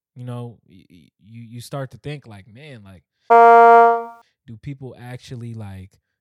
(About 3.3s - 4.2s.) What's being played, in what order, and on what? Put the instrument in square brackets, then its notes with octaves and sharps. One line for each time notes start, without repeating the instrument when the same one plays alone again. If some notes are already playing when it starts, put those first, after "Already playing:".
[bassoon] A#3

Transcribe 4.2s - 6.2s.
do people actually like